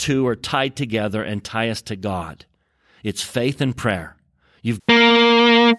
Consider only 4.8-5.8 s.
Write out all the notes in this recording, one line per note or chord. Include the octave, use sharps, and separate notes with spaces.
A#3